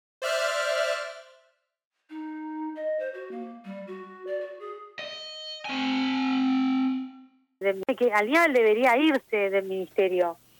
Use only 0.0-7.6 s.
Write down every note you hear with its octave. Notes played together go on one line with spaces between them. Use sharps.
C5 D5 E5 F6 F#6
D#4
D#5
C5
F#4
A#3
G3
F#4
D5
F#4
G#4
D#5
C4 G#5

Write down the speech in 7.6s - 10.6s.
de, que Aníbal debería irse del ministerio.